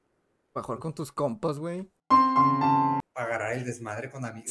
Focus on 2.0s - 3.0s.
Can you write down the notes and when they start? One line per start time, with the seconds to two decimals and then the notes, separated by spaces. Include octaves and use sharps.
2.10 C4 C6
2.36 C#3 C6
2.61 C#3 A5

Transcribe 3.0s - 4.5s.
para agarrar el desmadre con amigos.